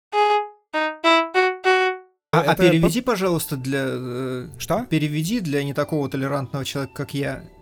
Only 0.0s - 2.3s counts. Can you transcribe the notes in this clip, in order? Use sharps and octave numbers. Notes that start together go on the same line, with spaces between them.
G#4
D#4
E4
F#4
F#4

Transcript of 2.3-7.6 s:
А, а это... а переведи, пожалуйста, для... Э, Что? Переведи для не такого толерантного человека, как я